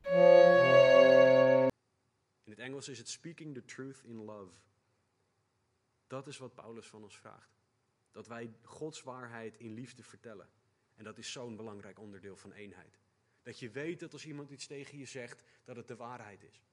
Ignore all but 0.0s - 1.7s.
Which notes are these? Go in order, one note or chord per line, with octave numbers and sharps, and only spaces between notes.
F3 C#5
C3